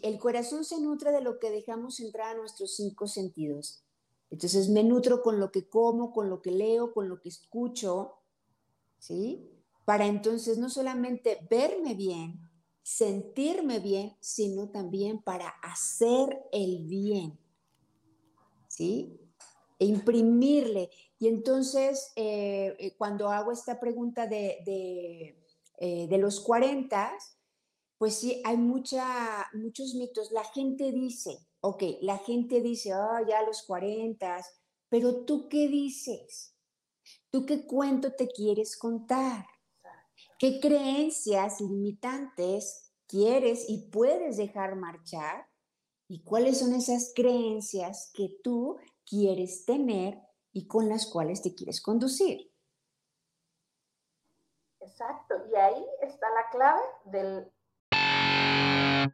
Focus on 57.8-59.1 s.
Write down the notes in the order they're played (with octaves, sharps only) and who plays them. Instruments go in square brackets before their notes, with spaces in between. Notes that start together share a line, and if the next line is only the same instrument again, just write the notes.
[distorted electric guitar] C#3 A5